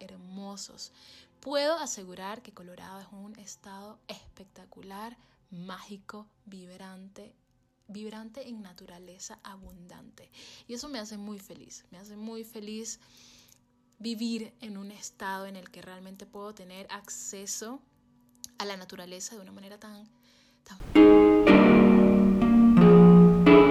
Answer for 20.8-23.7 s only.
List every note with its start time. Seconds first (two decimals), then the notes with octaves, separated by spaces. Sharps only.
20.95 D#4 G#4
21.47 G3 A#3 D4 F#4 A#4 D5
22.42 A#3
22.77 F3 G#4
23.46 D4 E4 G#4 A4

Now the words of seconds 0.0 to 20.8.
hermosos. Puedo asegurar que Colorado es un estado espectacular, mágico, vibrante, vibrante en naturaleza abundante. Y eso me hace muy feliz, me hace muy feliz vivir en un estado en el que realmente puedo tener acceso a la naturaleza de una manera tan, tan